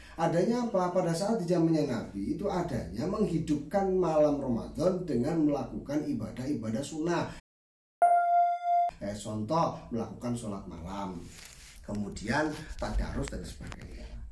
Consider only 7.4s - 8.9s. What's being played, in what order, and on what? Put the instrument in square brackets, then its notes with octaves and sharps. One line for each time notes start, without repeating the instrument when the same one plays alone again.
[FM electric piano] F5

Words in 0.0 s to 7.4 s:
Adanya apa? Pada saat di zamannya Nabi itu adanya menghidupkan malam Ramadan dengan melakukan ibadah-ibadah sunnah.